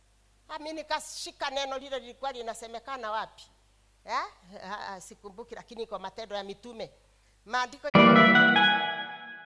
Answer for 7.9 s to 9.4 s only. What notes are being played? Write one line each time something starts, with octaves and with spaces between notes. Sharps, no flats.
E3 G3 A#3 D5
E5
F#5
G#5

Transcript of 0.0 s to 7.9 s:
Ami nikashika neno lile lilikuwa linasemekana wapi? Eh? Ah, ah, sikumbuki lakini kwa matendo ya mitume. Maandiko